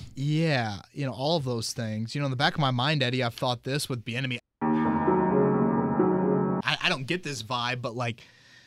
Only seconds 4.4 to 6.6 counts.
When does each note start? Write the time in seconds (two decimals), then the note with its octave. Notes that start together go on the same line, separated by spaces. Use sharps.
4.61 D#2
4.84 F1
5.07 F#3
5.30 C#3
5.53 D#2
5.77 F1
5.99 F#3
6.22 C#3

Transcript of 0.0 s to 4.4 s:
Yeah, you know, all of those things. You know, in the back of my mind, Eddie, I've thought this with Bieniemy.